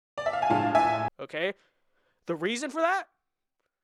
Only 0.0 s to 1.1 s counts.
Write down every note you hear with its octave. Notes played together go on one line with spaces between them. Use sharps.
D5
E5
F5
G#5
A2 F3 G#3 D4 F5 A5
E5 G#5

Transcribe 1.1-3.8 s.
Okay? The reason for that?